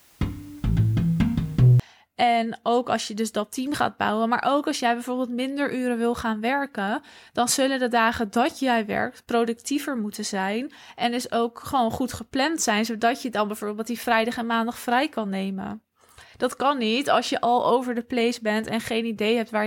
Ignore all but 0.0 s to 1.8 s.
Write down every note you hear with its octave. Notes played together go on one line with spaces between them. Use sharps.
D4
A1
A2
E3
A#3
D#3
B2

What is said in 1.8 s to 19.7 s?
En ook als je dus dat team gaat bouwen, maar ook als jij bijvoorbeeld minder uren wil gaan werken, dan zullen de dagen dat jij werkt productiever moeten zijn. En dus ook gewoon goed gepland zijn, zodat je dan bijvoorbeeld die vrijdag en maandag vrij kan nemen. Dat kan niet als je al over de place bent en geen idee hebt waar